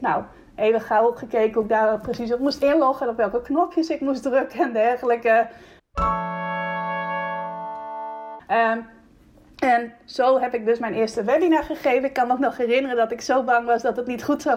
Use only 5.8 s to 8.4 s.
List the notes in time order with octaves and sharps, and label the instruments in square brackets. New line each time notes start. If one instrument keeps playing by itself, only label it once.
[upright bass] F3 [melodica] A3 D4 [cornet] C#5 [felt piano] C#6 E6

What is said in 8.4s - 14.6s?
Um, en zo heb ik dus mijn eerste webinar gegeven. Ik kan me nog herinneren dat ik zo bang was dat het niet goed zou